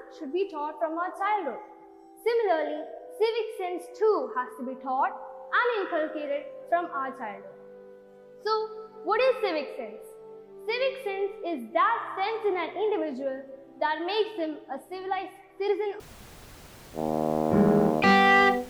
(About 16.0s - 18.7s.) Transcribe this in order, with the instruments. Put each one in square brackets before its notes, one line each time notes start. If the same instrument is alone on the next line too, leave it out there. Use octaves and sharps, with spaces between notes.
[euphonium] D#2
[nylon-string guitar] E3 G3 G#3
[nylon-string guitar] G3 [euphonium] B3 [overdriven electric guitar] G4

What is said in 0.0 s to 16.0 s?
should be taught from our childhood. Similarly, civic sense too has to be taught and inculcated from our childhood. So, what is civic sense? Civic sense is that sense in an individual that makes him a civilized citizen